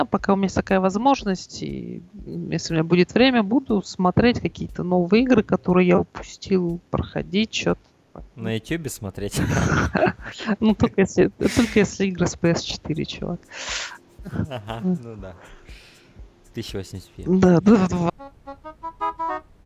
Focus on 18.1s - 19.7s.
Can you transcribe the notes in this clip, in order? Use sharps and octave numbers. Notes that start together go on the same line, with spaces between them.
C#4
C#4
D#4
E4
E4 G#4
E4
D#4 F#4